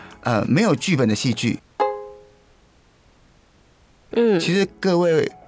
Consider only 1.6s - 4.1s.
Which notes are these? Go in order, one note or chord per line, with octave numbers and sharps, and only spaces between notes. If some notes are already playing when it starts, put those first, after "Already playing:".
G#4 C5